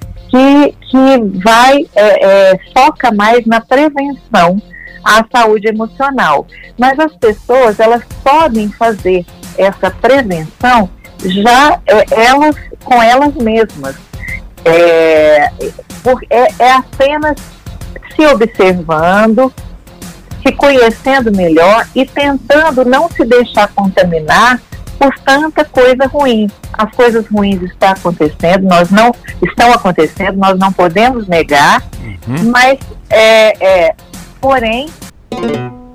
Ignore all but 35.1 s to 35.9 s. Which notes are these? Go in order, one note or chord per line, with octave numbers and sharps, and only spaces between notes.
B3
F3
A#3
D3
B2